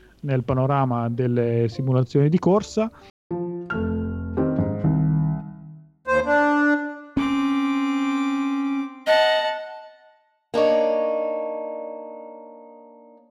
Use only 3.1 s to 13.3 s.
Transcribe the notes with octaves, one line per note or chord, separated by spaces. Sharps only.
F3
F1 A3 F6
D#3 C4 G4
G#2
C2 D#3
D#2 C5
D4
C4 C#4 D6
D#5 F#5 A5
A#3 D4 D#4 C#5